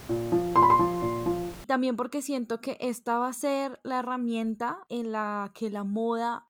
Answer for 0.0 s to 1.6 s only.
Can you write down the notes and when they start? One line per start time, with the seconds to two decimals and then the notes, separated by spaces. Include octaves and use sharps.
0.09 A#2
0.32 F3
0.56 A#2 C6
0.62 B5
0.70 C6
0.79 F3
1.02 A#2
1.26 F3